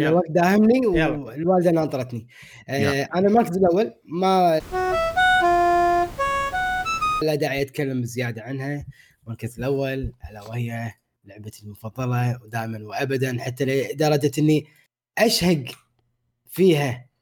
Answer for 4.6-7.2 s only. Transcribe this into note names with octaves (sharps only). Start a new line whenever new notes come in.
F#4
E5
F#5
F4
C#5
F#5
E6
D#6